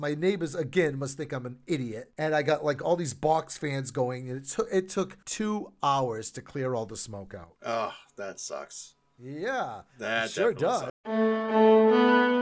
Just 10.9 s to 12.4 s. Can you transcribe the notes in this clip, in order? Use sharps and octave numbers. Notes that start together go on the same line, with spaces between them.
A3
A3
B3